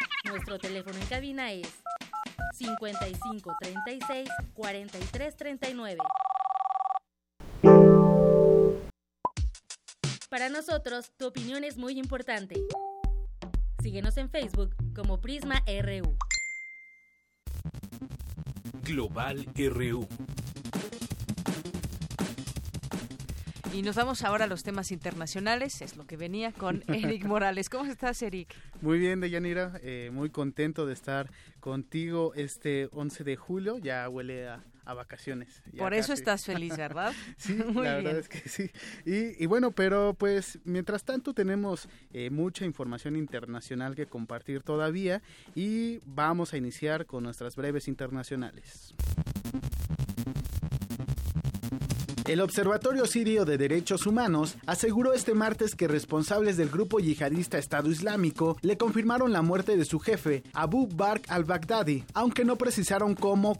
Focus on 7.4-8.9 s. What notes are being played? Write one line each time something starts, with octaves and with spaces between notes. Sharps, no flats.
E3 G3 G4 A4 C5 D5